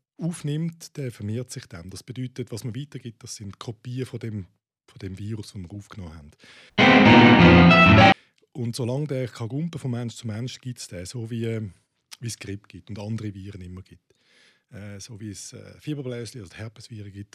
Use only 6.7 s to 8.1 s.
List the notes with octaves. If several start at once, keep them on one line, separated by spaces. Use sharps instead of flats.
G#3 A3 B3 C4
A#2 B3 D#4
F2 F3 B3
E5
F#2 A2
C#5 D5 F#5 G5